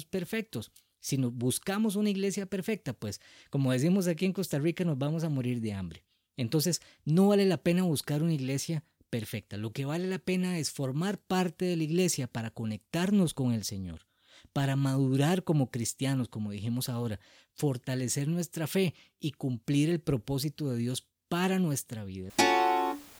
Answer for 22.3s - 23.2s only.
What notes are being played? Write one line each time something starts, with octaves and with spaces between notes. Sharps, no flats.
C#4 F4 F#4 A4 F#5 A5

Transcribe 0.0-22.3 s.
perfectos. Si buscamos una iglesia perfecta, pues, como decimos aquí en Costa Rica, nos vamos a morir de hambre. Entonces, no vale la pena buscar una iglesia perfecta. Lo que vale la pena es formar parte de la iglesia para conectarnos con el Señor para madurar como cristianos, como dijimos ahora, fortalecer nuestra fe y cumplir el propósito de Dios para nuestra vida.